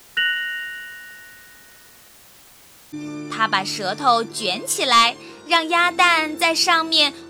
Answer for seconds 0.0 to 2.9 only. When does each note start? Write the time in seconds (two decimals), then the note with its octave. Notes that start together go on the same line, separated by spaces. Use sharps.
0.17 F#6 A#6 F7 F#7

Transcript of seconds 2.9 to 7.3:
它把舌头卷起来，让鸭蛋在上面